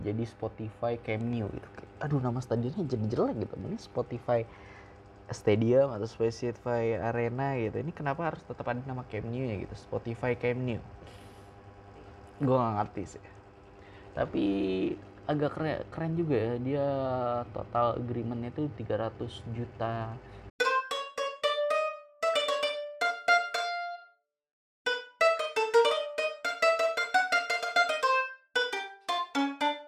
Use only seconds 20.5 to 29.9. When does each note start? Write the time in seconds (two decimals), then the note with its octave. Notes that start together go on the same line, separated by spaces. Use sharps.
20.60 B4
20.65 C5
20.91 C#5
21.18 C#5
21.44 D5
21.70 D#5
22.23 E5
22.35 D5
22.48 C#5
22.63 D5
23.01 F5
23.28 F5
23.54 F5
24.86 B4
25.21 E5
25.39 D#5
25.56 A4
25.74 A#4
25.85 D5
25.91 D#5
26.18 D#5
26.45 F5
26.62 E5
26.79 E5
26.97 F5
27.14 F#5
27.32 F5
27.50 F5
27.63 F5
27.76 F5
27.89 D#5
28.03 C5
28.55 B4
28.73 G4
29.09 F4
29.35 C#4
29.61 D4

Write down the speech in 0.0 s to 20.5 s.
Jadi Spotify Camp Nou gitu. Aduh nama stadionnya jadi jelek gitu. Ini Spotify Stadium atau Spotify Arena gitu. Ini kenapa harus tetap ada nama Camp Nou ya gitu? Spotify Camp Nou gue gak ngerti sih. Tapi agak keren, keren juga ya. Dia total agreementnya itu 300 juta